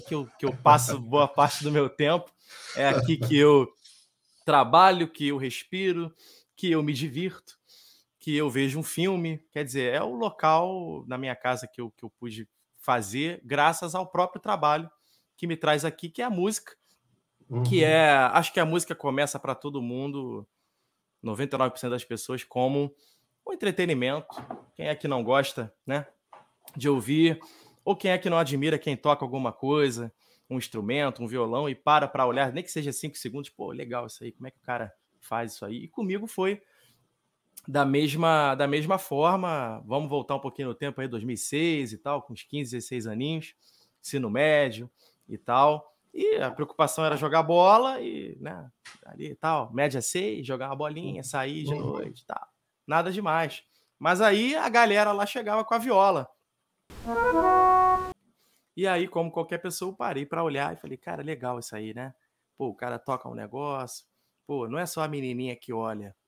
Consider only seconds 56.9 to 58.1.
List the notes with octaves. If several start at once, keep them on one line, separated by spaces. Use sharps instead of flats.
A#3
A#4
B4
E4
F#4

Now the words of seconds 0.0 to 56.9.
que eu, que eu passo boa parte do meu tempo, é aqui que eu trabalho, que eu respiro, que eu me divirto, que eu vejo um filme. Quer dizer, é o local na minha casa que eu, que eu pude fazer graças ao próprio trabalho que me traz aqui, que é a música Uhum. Que é. Acho que a música começa para todo mundo, 99% das pessoas, como um entretenimento. Quem é que não gosta, né? De ouvir, ou quem é que não admira quem toca alguma coisa, um instrumento, um violão, e para para olhar, nem que seja cinco segundos, pô, legal isso aí, como é que o cara faz isso aí? E comigo foi da mesma, da mesma forma. Vamos voltar um pouquinho no tempo aí, 2006 e tal, com uns 15, 16 aninhos, ensino médio e tal. E a preocupação era jogar bola e, né, ali e tal, média 6, jogar uma bolinha, uhum. sair de uhum. noite e tal. Nada demais. Mas aí a galera lá chegava com a viola.